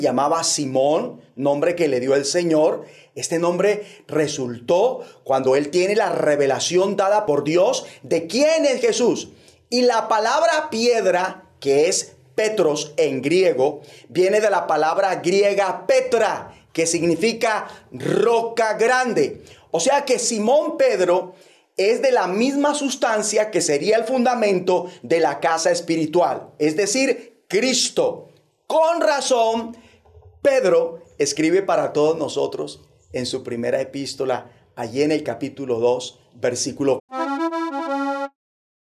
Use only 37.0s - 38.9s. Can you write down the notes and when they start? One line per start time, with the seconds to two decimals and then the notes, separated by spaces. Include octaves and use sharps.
37.12 C4
37.19 E4
37.25 C#4
37.38 E4
37.51 E4
37.71 C#4
37.78 E4
37.87 C#4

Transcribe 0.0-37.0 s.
llamaba Simón, nombre que le dio el Señor, este nombre resultó cuando él tiene la revelación dada por Dios de quién es Jesús. Y la palabra piedra, que es Petros en griego, viene de la palabra griega Petra, que significa roca grande. O sea que Simón Pedro es de la misma sustancia que sería el fundamento de la casa espiritual, es decir, Cristo. Con razón, Pedro escribe para todos nosotros en su primera epístola, allí en el capítulo 2, versículo